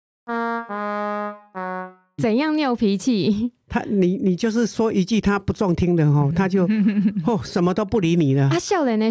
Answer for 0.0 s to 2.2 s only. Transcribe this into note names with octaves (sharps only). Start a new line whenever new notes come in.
A#3
G#3
F#3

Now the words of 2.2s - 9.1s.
怎样拗脾气？他你你就是说一句他不中听的吼，他就哦什么都不理你了。他笑脸呢？